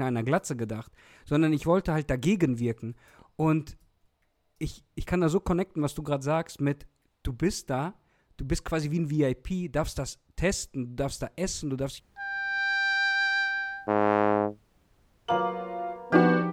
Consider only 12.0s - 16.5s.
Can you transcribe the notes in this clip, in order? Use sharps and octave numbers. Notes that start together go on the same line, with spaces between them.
G5
G#2
F#3 A#3 B3 F4 F#7
F3 B3 C4 D4 D#4 F#4 G4 G5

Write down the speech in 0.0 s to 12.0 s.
nach einer Glatze gedacht, sondern ich wollte halt dagegen wirken. Und ich, ich kann da so connecten, was du gerade sagst, mit du bist da, du bist quasi wie ein VIP, darfst das testen, du darfst da essen, du darfst